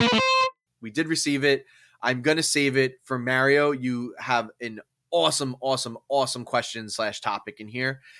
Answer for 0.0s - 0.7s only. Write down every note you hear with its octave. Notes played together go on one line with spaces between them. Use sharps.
A#3
B4
A3
C5